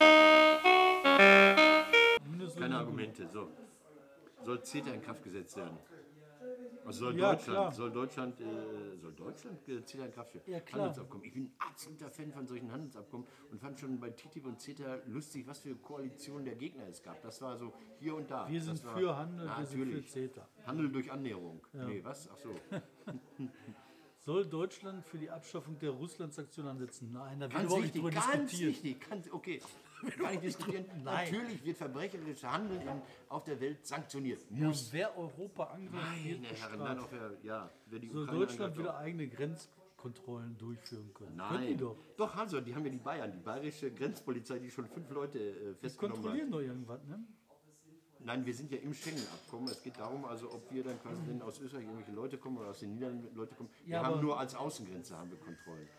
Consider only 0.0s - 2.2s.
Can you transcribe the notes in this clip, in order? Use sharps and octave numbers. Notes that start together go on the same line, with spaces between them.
D#4
F#4
C#4
G3
D#4
A#4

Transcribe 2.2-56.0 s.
Mindestlohn Keine Argumente. So. Soll CETA in Kraft gesetzt werden? Also soll Ja, Deutschland, klar. soll Deutschland, äh, soll Deutschland CETA in Kraft? Ja, klar. Handelsabkommen. Ich bin ein absoluter Fan von solchen Handelsabkommen und fand schon bei TTIP und CETA lustig, was für Koalitionen der Gegner es gab. Das war so hier und da. Wir sind war, für Handel, wir sind für natürlich. CETA. Handel durch Annäherung. Nee, was? Ach so. Soll Deutschland für die Abschaffung der Russland-Sanktionen ansetzen? Nein, da wird nicht drüber ganz diskutiert. wichtig. Ganz, okay, kann ich diskutieren? Nein. Natürlich wird verbrecherisches Handeln in, auf der Welt sanktioniert. Ja, wer Europa angreift, Meine Herren, dann auf der, ja, wer die Soll Ukraine Deutschland angreift, wieder eigene Grenzkontrollen durchführen können? Nein. Können die doch. Doch, sie. Die haben ja die Bayern, die bayerische Grenzpolizei, die schon fünf Leute äh, Die festgenommen kontrollieren hat. doch irgendwas, ne? Nein, wir sind ja im Schengen-Abkommen. Es geht darum, also ob wir dann quasi, wenn aus Österreich irgendwelche Leute kommen oder aus den Niederlanden Leute kommen, wir Ja, haben aber- nur als Außengrenze haben wir Kontrollen.